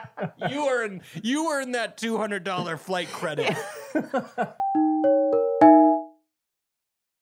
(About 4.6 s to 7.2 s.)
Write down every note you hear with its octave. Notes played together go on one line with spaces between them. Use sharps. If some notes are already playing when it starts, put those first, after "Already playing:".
Already playing: G5
D#4
C#5
A#4
D#4 E5 G#5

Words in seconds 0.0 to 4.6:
You earn you earn that two hundred dollar flight credit.